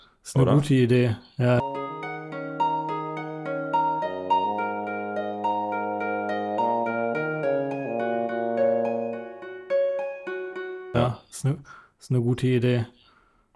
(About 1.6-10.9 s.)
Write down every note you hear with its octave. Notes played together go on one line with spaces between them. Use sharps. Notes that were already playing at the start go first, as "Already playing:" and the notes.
Already playing: C#3 A#5
G#4
D#3
F#5
C#4
A#5
G#4
F#5
C#4
A#5
F#2 D#5
A#5
G#2
A#4
A#4
D#5
A#5
A#4
A#4
D#5
A#2 A#5
A#2 A#4
D#3 A#4
C#3 C#5
G#5
A#2
F#4
A#2 F#4
C#5
G#5
F#4
F#4
C#5
G#5
F#4
F#4